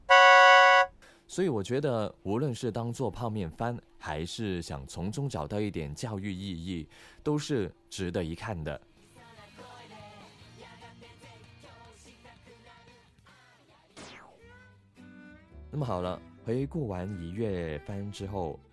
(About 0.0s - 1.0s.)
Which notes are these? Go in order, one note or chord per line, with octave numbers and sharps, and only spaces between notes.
C#5 F#5 B5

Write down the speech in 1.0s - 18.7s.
所以我觉得无论是当做泡面番，还是想从中找到一点教育意义，都是值得一看的。那么好了，回顾完一月番之后，